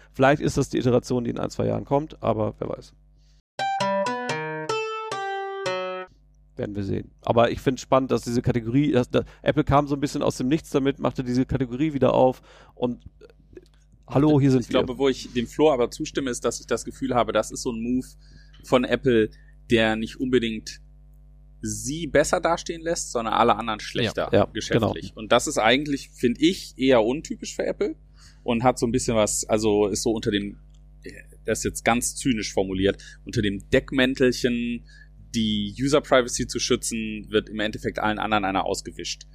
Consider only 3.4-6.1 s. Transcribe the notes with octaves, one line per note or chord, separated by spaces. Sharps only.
G5
G3
B3
D#3
A4
G4
F#3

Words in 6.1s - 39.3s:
Werden wir sehen. Aber ich finde spannend, dass diese Kategorie, dass, dass Apple kam so ein bisschen aus dem Nichts damit, machte diese Kategorie wieder auf und äh, hallo, hier sind ich wir. glaube, wo ich dem Flo aber zustimme, ist, dass ich das Gefühl habe, das ist so ein Move von Apple, der nicht unbedingt sie besser dastehen lässt, sondern alle anderen schlechter Ja, ja, geschäftlich. Und das ist eigentlich, finde ich, eher untypisch für Apple und hat so ein bisschen was, also ist so unter dem, äh, das ist jetzt ganz zynisch formuliert, unter dem Deckmäntelchen die User Privacy zu schützen, wird im Endeffekt allen anderen einer ausgewischt.